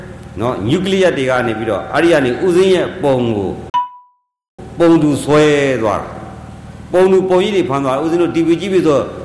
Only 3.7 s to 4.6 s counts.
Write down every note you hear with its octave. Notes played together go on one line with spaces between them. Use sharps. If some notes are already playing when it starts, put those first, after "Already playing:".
B5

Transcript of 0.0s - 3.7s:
နော်နျူကလ িয়ার တွေကနေပြီးတော့အဲ့ဒီကနေဥစဉ်ရဲ့ပုံကို